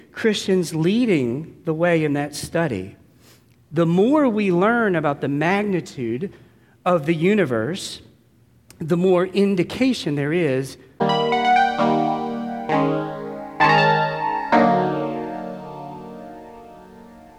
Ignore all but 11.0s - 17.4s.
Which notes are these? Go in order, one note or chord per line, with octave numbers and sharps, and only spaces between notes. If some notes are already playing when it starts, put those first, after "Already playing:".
Already playing: D#3 G3 A#3
B5
F#5
F#5
G5
D#3 G3 A#3
D#3 G#3 C#4
D#3 G#3 C#4 A5
A#5
A5
D3 F#3 A#3 D#4